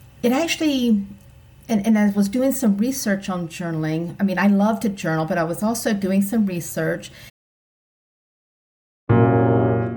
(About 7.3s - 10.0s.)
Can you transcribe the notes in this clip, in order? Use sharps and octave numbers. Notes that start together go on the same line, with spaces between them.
C2 F#2 A#2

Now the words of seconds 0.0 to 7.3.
it actually and, and I was doing some research on journaling. I mean, I love to journal, but I was also doing some research